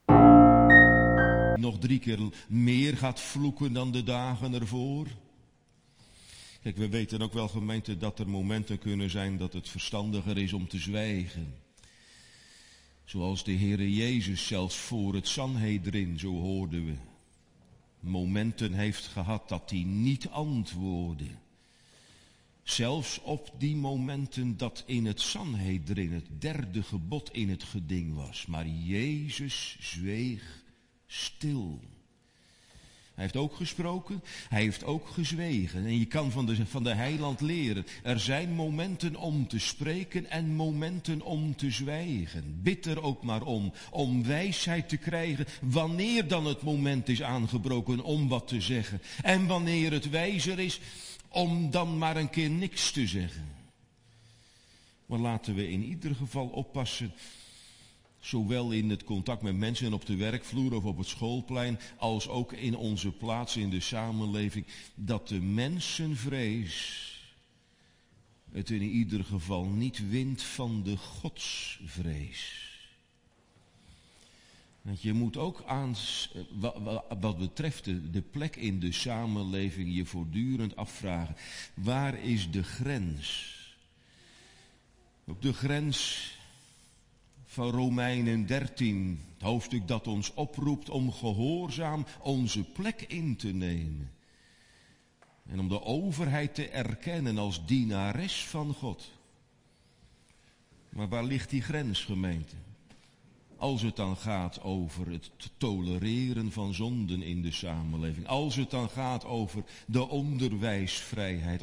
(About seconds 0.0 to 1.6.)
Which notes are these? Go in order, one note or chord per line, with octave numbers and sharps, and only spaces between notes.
A#1
A#6
G6